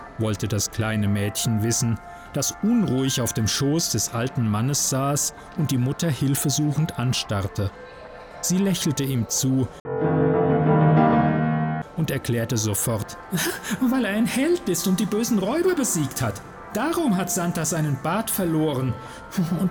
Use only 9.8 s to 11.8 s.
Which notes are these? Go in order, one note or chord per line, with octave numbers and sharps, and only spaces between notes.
F1
F2 D#3
F1
F2 D#3
D#2
D#3 G3 A#3 G4
D#2
D#3 G3 A#3 G4
D#2